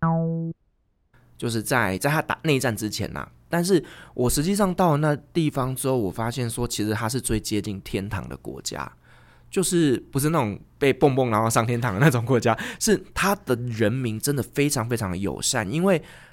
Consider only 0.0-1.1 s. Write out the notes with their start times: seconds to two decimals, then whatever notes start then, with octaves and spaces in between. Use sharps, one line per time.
0.02 E3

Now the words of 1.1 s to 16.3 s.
就是在在他打内战之前呐、但是我实际上到了那地方之后，我发现说，其实它是最接近天堂的国家，就是不是那种被蹦蹦然后上天堂的那种国家， 是他的人民真的非常非常友善，因为